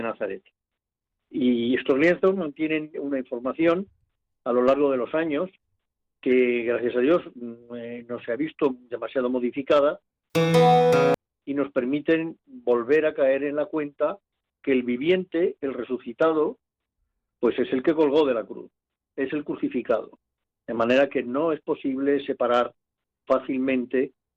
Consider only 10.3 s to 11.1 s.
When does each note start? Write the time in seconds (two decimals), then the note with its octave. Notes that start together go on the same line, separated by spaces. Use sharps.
10.35 E3
10.54 B3
10.92 C#3